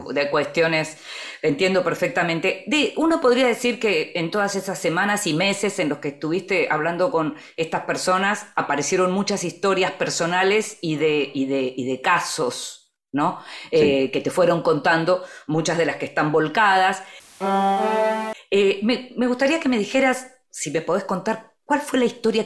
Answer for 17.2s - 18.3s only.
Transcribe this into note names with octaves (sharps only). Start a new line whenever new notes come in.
G3
A3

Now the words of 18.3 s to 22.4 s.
Eh, me, me gustaría que me dijeras, si me podés contar ¿Cuál fue la historia